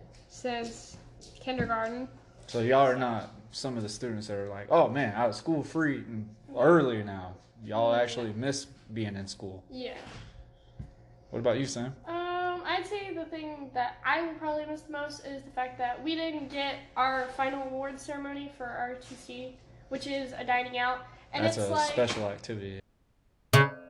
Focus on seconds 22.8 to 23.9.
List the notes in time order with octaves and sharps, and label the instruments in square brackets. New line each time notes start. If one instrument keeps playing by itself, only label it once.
[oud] C#3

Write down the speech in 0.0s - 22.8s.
since kindergarten. So y'all are not some of the students that are like, oh man, I was school free and earlier now. Y'all actually miss being in school. Yeah. What about you, Sam? Um, I'd say the thing that I will probably miss the most is the fact that we didn't get our final award ceremony for ROTC, which is a dining out, and That's it's a like special activity.